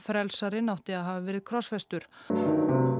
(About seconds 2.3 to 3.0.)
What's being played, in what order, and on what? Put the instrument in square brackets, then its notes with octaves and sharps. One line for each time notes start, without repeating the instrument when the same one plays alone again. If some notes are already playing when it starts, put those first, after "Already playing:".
Already playing: [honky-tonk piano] G2 F#3 A3
[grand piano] D#3
C3